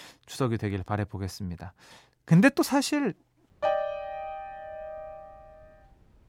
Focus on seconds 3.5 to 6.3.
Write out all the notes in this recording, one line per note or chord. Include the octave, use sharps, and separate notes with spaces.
D5 D#5 G5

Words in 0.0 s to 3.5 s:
추석이 되길 바래 보겠습니다. 근데 또 사실